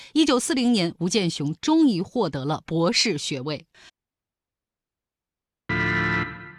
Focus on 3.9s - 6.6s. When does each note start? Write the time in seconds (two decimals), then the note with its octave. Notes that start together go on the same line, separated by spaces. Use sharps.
5.69 D2 A2 F3 B5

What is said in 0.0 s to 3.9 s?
一九四零年，吴健雄终于获得了博士学位。